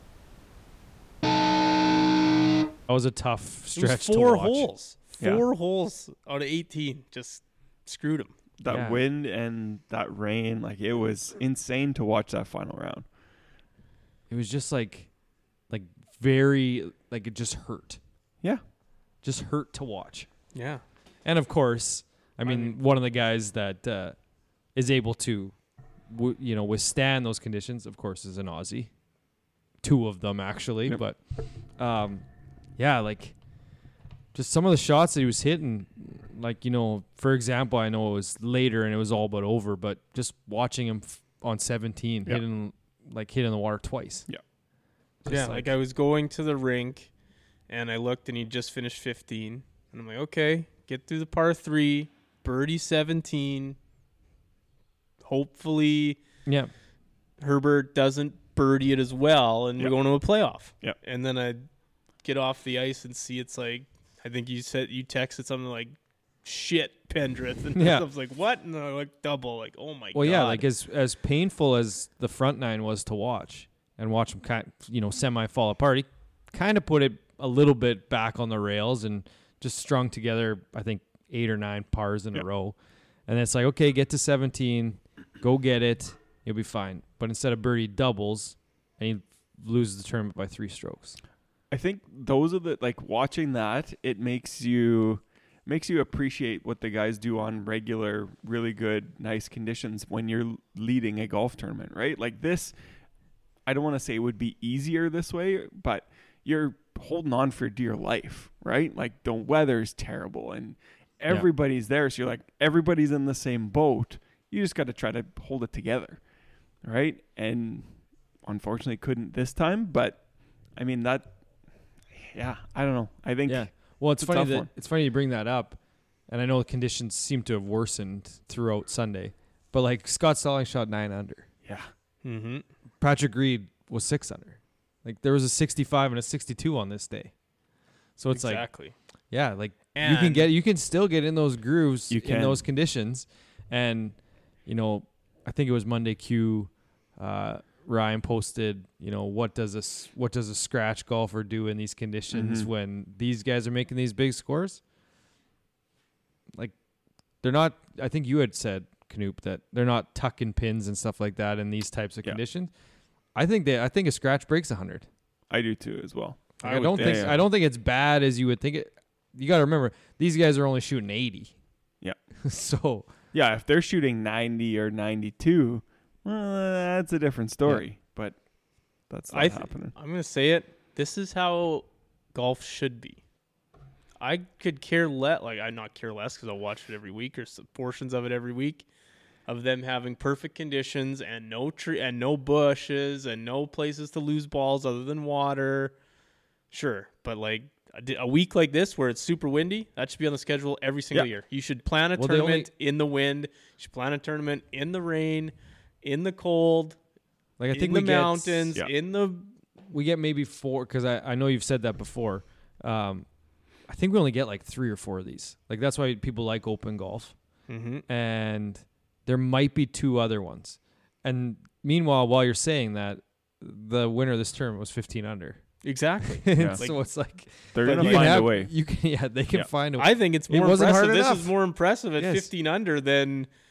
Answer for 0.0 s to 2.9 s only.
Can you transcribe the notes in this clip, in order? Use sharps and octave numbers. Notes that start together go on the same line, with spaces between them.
D#4 A4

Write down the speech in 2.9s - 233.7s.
was a tough it was stretch. four to watch. holes. Yeah. Four holes out of eighteen. Just screwed him. That Yeah. wind and that rain, like it was insane to watch that final round. It was just like, like very like it just hurt. Yeah. Just hurt to watch. Yeah. And of course, I mean, mean- one of the guys that uh, is able to, w- you know, withstand those conditions, of course, is an Aussie. Two of them actually, Yep. but um, yeah, like just some of the shots that he was hitting. Like you know, for example, I know it was later and it was all but over, but just watching him f- on 17 Yeah. hitting like hitting the water twice. Yeah. Just yeah, like, I was going to the rink, and I looked, and he just finished 15, and I'm like, okay, get through the par three, birdie 17. Hopefully, yeah, Herbert doesn't birdie it as well, and Yep. we're going to a playoff. Yep. And then I get off the ice and see it's like I think you said you texted something like shit Pendrith, and Yeah. I was like, what? And I like double, like oh my god. Well, yeah, like as as painful as the front nine was to watch and watch them kind, you know, semi fall apart. He kind of put it a little bit back on the rails and just strung together. I think eight or nine pars in Yep. a row, and it's like, okay, get to seventeen, go get it, you'll be fine. But instead of birdie doubles, and he loses the tournament by three strokes. I think those are the like watching that it makes you makes you appreciate what the guys do on regular really good nice conditions when you're leading a golf tournament, right? Like this I don't want to say it would be easier this way, but you're holding on for dear life, right? Like the weather's terrible and everybody's there so you're like everybody's in the same boat. You just got to try to hold it together, right? And unfortunately couldn't this time, but I mean that yeah, I don't know. I think Yeah. Well, it's It's funny that one. it's funny you bring that up, and I know the conditions seem to have worsened throughout Sunday, but like Scott Stallings shot nine under. yeah. mm-hmm. Patrick Reed was six under. Like there was a 65 and a 62 on this day. So it's like, exactly. yeah, like you can get, you can still get in those grooves You in can. those conditions. And, you know, I think it was Monday Q, uh, Ryan posted, you know, what does a, what does a scratch golfer do in these conditions Mhm. when these guys are making these big scores? Like they're not, I think you had said, Canoop, that they're not tucking pins and stuff like that in these types of Yeah. conditions. I think they, I think a scratch breaks hundred. I do too as well. I I, don't think- think Yeah. I don't think it's bad as you would think it. You got to remember these guys are only shooting eighty. Yeah. so Yeah, if they're shooting 90 or 92, well, that's a different story. But that's not I th- happening. I'm gonna say it. This is how golf should be. I could care less. Like I not care less because I'll watch it every week or s- portions of it every week. Of them having perfect conditions and no tree and no bushes and no places to lose balls other than water. Sure, but like a, week like this where it's super windy, that should be on the schedule every single Yeah. year. You should plan a Well, they tournament in the wind. You should plan a tournament in the rain, in the cold, like I in think the we get- mountains, Yeah. in the we get maybe four because I, I know you've said that before. Um, I think we only get like three or four of these. Like that's why people like open golf, mm-hmm. and there might be two other ones. And meanwhile, while you're saying that, the winner of this tournament was 15 under. exactly. Yeah. so it's like They're but going you to can find have- a way. You can, yeah, they can Yeah. find I think it's It more wasn't impressive. hard This enough. is more impressive at Yes. 15 under than